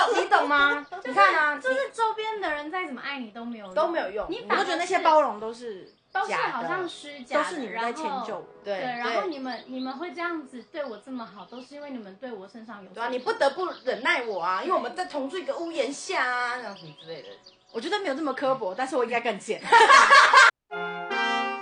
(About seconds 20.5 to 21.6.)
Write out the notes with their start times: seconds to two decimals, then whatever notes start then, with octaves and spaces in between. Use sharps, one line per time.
20.72 F3 G#4 F5
21.10 A#3 C4 G4